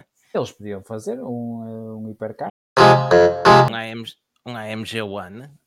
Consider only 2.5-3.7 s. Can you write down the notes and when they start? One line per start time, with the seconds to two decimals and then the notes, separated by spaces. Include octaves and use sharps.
2.77 C3 F3 G#3
3.11 F2
3.45 C3 F3 G#3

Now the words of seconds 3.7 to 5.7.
Um, AM, um AMG One.